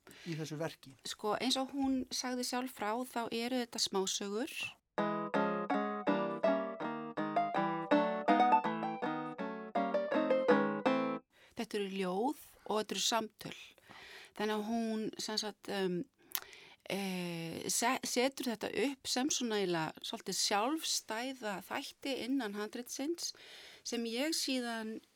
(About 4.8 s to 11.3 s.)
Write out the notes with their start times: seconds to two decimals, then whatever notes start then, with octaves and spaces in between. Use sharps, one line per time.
4.98 E3 G#3
5.34 F3 G#3 C#4
5.70 G#3 C#4 F#5
6.07 E3 G3 A#3 D4
6.43 G3 A#3 C#4 E5
6.80 D#3 G3 A#3
7.17 D#3 G#3
7.36 F5
7.54 E3 G3 G5
7.91 F#3 A3 D4
8.28 G#3 B3 D#4 F5
8.40 F#5
8.52 A5
8.64 E3 A3
8.83 G5
9.02 D#3 G#3 B3
9.38 F#3 A3 C#4
9.75 G3 A#3 C#4 F5
9.94 D5
10.11 F3 A3 C4 D#4 C#5
10.30 C5
10.48 D#3 G#3 C#4 B4
10.86 E3 A3 C4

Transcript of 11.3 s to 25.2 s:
þetta eru ljóð og þetta eru samtöl. Þannig að hún sagt, um, setur þetta upp sem svona eiginlega svolítið sjálfstæða þætti innan handritsins sem ég síðan